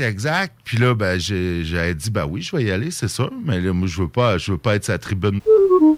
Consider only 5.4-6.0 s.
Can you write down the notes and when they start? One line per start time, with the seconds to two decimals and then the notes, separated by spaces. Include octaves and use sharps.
5.46 A4
5.57 G4
5.69 F#4
5.79 D#4